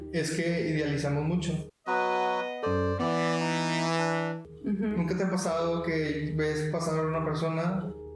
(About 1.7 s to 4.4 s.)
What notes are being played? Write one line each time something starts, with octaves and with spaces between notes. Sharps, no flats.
F#3 B3 F#4 B4 D#5
F#2 A4 C5 D5
E3 B3 B4 D5
D#4
D4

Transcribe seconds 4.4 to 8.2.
¿Nunca te ha pasado que ves pasar a una persona